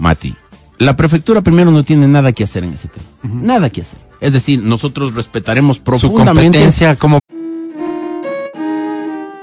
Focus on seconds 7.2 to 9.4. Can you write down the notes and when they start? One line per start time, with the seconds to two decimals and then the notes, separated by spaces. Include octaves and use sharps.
7.31 E4
7.75 D#4 F4
8.24 C#5
8.56 D#4 G#4
9.10 G4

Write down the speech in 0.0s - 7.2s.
Mati. La prefectura primero no tiene nada que hacer en ese tema. Nada que hacer. Es decir, nosotros respetaremos Su profundamente. competencia, ¿cómo